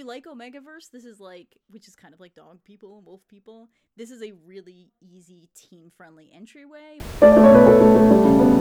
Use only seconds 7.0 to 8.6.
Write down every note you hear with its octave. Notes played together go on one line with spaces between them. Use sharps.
A3 D5
D5
A3
C#5
B2 B4
B2 A4
A3
A3
G3
C#3
B3